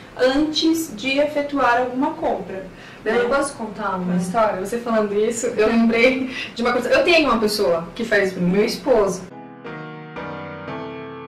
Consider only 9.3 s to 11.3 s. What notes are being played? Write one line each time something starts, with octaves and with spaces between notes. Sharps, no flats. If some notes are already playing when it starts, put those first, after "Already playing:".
Already playing: C3 E3 G#3 B3
D#3 F#3 A#3
F#2 D#3 G3 B3
C3 E3 A3